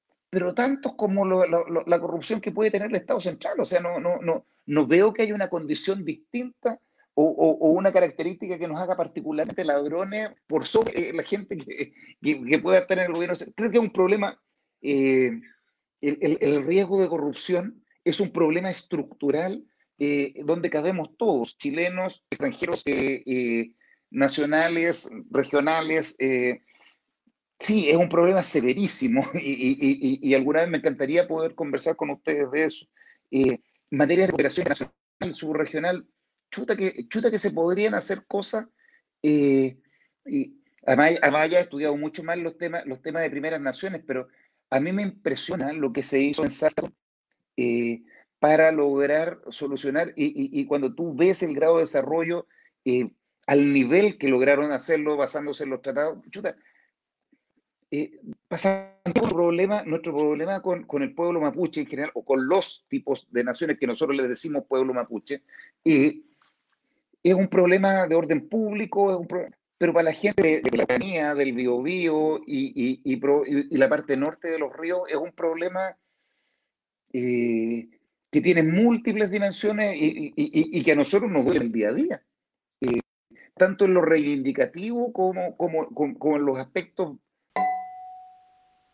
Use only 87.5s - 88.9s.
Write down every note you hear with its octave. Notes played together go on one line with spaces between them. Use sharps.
F#5